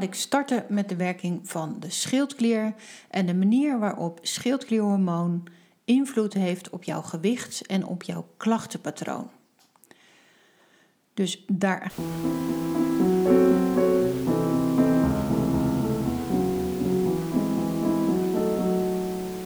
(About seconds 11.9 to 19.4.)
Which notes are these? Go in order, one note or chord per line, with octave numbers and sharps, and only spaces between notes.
E3
C4 E4
E3
C4 E4
F#3
C4 F#4 A4 C#5
F#3
C4 F#4 A4 C#5
C3
E3 C4 D#4 A4
C3
E3 C4 D#4 A4
C#2
C3 E3 A3
C#2
C3 E3 A3
E2
C#3 F#3
E2
C#3 F#3
E3
G#3 C4 E4
E3
G#3 C4 E4
F#3
A3 D#4 A4
F#3